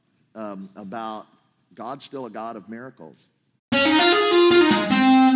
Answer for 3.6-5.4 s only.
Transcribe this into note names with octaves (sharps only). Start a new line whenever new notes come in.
C#4
D#4
F4
G#4
F4
F4
D#4
G#3
C4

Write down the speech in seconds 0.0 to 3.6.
um, about God's still a God of miracles.